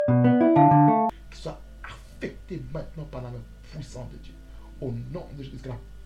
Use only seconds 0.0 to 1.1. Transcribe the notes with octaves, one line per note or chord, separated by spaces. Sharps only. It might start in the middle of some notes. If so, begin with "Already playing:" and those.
Already playing: D5
B2
B3
E4
D3 F5 A5
D3
A3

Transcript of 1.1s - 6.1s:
qui soient affecté maintenant par la main puissante de Dieu. Au nom de Jésus, que la